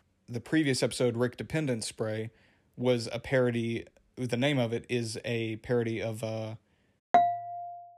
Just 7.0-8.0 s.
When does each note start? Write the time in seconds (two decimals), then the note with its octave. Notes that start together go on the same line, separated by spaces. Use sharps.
7.14 F5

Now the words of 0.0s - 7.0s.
the previous episode, Rick Dependence Spray, was a parody. The name of it is a parody of uh,